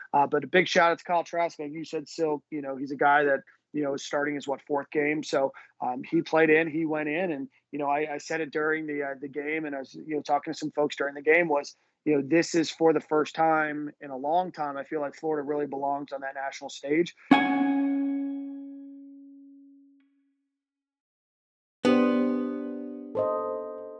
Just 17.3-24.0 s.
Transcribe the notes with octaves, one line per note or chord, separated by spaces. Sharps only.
C#4 F#5 G#5
B3 D4 G4 C5
A4 C5 D#5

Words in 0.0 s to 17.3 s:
Uh, but a big shout out to Kyle Trask like you said Silk you know he's a guy that you know, starting his what fourth game. So um, he played in, he went in, and you know, I, I said it during the uh, the game, and I was you know talking to some folks during the game was you know this is for the first time in a long time. I feel like Florida really belongs on that national stage,